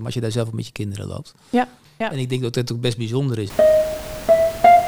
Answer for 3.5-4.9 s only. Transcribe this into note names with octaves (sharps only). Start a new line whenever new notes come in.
D#5
E5
F5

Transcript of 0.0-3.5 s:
maar, als je daar zelf met je kinderen loopt. Ja, ja. En ik denk dat het ook best bijzonder is.